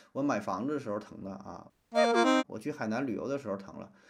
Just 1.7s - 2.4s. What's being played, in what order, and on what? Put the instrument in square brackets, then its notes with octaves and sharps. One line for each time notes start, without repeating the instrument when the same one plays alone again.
[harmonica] A#3 [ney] D#5
[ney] A#4
[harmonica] A#3 [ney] F4
[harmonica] C4 [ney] D#4